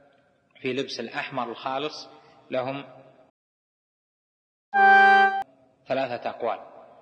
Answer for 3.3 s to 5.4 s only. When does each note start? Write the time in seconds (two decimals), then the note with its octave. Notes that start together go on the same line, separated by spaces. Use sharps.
4.75 G#3 G4 G5